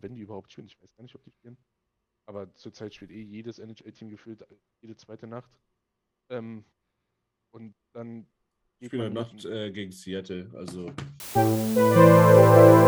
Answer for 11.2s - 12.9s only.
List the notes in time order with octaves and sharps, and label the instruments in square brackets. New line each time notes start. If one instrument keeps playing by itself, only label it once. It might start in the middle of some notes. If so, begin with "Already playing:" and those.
[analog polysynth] A2 G4
A2
A2 B4
D5
E3 C5
E3 A4
E3 G4
A2 E4